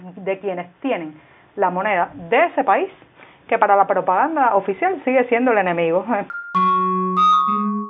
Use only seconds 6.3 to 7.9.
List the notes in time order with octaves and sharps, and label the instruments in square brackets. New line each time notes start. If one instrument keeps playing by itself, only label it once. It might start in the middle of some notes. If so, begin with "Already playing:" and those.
Already playing: [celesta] F6
[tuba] F#3 [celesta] C#6
[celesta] D#6
C#6
[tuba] G#3